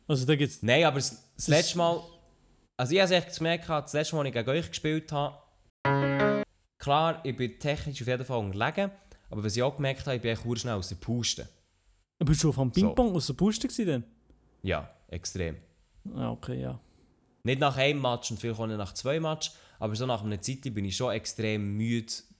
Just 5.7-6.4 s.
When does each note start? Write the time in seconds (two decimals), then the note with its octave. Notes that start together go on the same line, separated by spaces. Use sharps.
5.85 C#3
6.02 C#4
6.20 G#3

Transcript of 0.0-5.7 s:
Also da gibt's Nein, aber das, das letzte Mal... Also ich habe es echt gemerkt, das letzte Mal, als ich gegen euch gespielt habe,